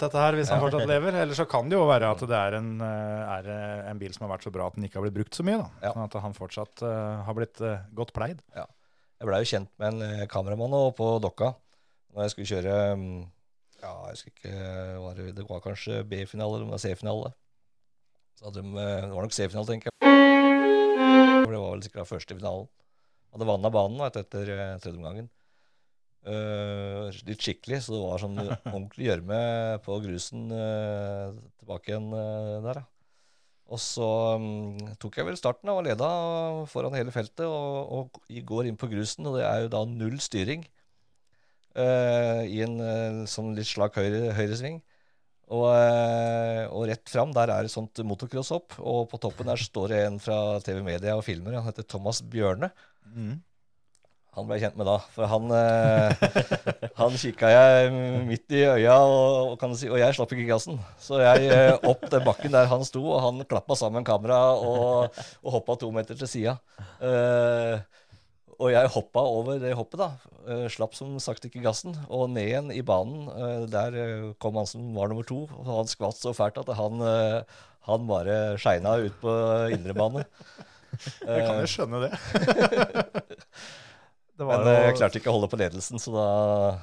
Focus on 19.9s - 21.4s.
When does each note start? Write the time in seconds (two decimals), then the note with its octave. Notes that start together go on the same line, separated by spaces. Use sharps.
20.02 C#4
20.59 G#4
20.97 C4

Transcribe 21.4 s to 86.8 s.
jeg, for det var vel sikkert den første finalen. Hadde vanna banen vet, etter eh, tredje omgangen. Eh, litt skikkelig, så det var sånn ordentlig gjørme på grusen uh, tilbake igjen uh, der. Ja. Og så um, tok jeg vel starten og leda foran hele feltet, og, og går inn på grusen, og det er jo da null styring uh, i en sånn litt slak høyre, høyresving. Og, eh, og rett fram, der er et sånt motocross-hopp, og på toppen der står det en fra TV Media og filmer. Han heter Thomas Bjørne. Han ble jeg kjent med da. For han, eh, han kikka jeg midt i øya, og, og, si, og jeg slapp ikke gassen. Så jeg eh, opp den bakken der han sto, og han klappa sammen kameraet og, og hoppa to meter til sida. Eh, og jeg hoppa over det hoppet, da. Eh, slapp som sagt ikke gassen. Og ned igjen i banen. Eh, der eh, kom han som var nummer to. Og han skvatt så fælt at han, han bare skeina ut på indrebane. Jeg kan jo skjønne det. Det var Men jeg klarte ikke å holde på ledelsen, så da,